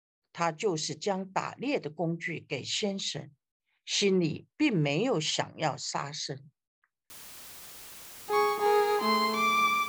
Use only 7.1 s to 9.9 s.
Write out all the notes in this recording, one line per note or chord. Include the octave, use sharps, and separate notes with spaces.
G#4 C#6
G#4 A#4
A3 C6
D6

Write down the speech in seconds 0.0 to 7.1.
他就是将打猎的工具给先生，心里并没有想要杀生。